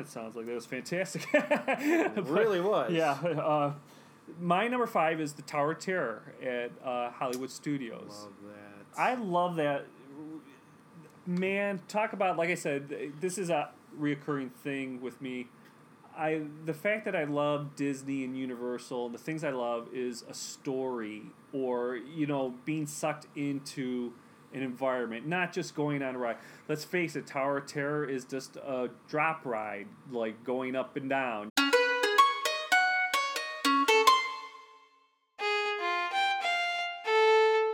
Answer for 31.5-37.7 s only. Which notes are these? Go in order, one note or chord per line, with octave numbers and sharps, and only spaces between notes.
C#4
B4
G#4
C#6
D#5
F#5
C#5
D#5
C#4
A4
C6
G#4
F4
G5
F5
A4